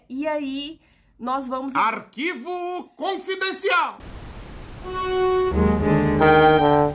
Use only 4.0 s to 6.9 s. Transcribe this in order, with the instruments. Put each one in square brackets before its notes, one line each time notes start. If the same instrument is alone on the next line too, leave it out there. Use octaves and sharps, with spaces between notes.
[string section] F#4
D#2 F#3 G#3
D#2 D3 G#3
[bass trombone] D#3 [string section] G5
[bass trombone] D3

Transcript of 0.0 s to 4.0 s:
E aí nós vamos Arquivo confidencial!